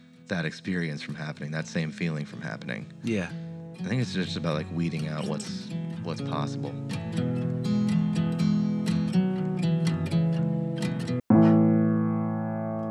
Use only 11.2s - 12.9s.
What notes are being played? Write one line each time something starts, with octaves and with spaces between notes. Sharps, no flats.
A2 E3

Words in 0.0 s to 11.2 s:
that experience from happening, that same feeling from happening. Yeah. I think it's just about like weeding out what's what's possible.